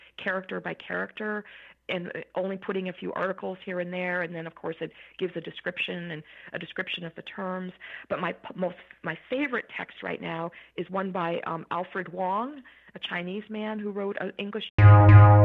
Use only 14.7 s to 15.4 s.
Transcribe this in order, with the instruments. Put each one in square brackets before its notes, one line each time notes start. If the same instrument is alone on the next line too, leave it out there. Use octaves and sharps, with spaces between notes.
[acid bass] G#2
G#2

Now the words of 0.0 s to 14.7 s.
character by character and only putting a few articles here and there. And then, of course, it gives a description and a description of the terms. But my most my favorite text right now is one by um, Alfred Huang, a Chinese man who wrote an English